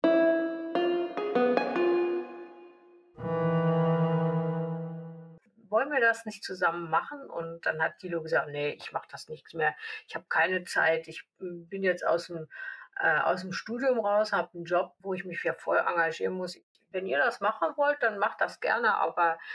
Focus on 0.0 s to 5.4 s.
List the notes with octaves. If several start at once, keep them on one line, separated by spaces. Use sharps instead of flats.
E4
F4
G#4
B3
G#5
F4
D#3 E3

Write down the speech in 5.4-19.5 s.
Wollen wir das nicht zusammen machen? Und dann hat Thilo gesagt, nee, ich mache das nichts mehr. Ich habe keine Zeit. Ich bin jetzt aus dem äh, aus dem Studium raus, habe einen Job, wo ich mich ja voll engagieren muss. Wenn ihr das machen wollt, dann macht das gerne, aber